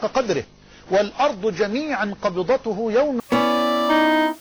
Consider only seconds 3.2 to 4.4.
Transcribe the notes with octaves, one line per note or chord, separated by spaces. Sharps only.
B3 C#4 E4 D5
D#4